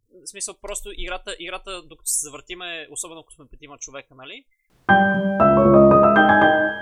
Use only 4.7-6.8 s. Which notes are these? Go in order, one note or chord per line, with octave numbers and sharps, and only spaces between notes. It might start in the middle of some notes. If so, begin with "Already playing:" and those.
G3 G5 G6
G3
C#2 E5 E6
C#5 C#6
C#2
D#5 D#6
G#3 D#5 D#6
E5 E6
D#4 G5 G6
G#5 G#6
D#4 G5 G6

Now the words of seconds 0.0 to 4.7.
в смисъл, просто играта, играта докато се завъртиме, особено ако сме петима човека, нали,